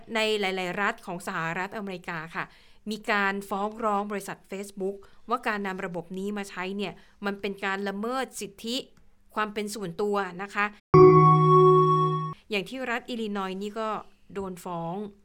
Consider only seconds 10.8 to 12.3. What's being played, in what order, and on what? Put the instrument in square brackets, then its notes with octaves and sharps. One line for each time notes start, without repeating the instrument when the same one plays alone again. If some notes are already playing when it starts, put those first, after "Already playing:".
[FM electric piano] D#3 F#4 C#6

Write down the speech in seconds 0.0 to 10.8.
ในหลาย ๆ รัฐของสหรัฐอเมริกาค่ะ มีการฟ้องร้องบริษัท Facebook ว่าการนำระบบนี้มาใช้เนี่ยมันเป็นการละเมิดสิทธิความเป็นส่วนตัวนะคะ